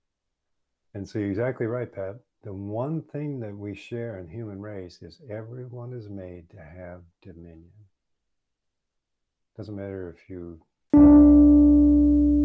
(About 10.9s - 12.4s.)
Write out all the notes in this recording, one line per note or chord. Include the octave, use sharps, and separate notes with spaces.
C2 D4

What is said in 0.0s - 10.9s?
And so you're exactly right, Pat. The one thing that we share in human race is everyone is made to have dominion. Doesn't matter if you